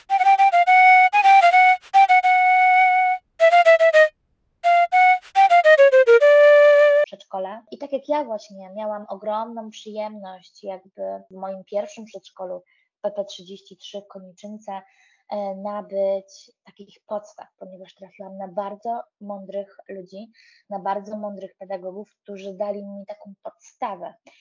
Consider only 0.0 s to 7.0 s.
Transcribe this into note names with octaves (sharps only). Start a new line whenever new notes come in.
G5
F#5
G5
G5
F5
F#5
G#5
G5
F5
F#5
G5
F#5
F#5
E5
F5
E5
E5
D#5
F5
F#5
G5
F5
D#5
C#5
C5
A#4
D5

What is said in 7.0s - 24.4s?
przedszkole. I tak jak ja właśnie miałam ogromną przyjemność, jakby w moim pierwszym przedszkolu PP33 w Koniczynce, e, nabyć takich podstaw, ponieważ trafiłam na bardzo mądrych ludzi, na bardzo mądrych pedagogów, którzy dali mi taką podstawę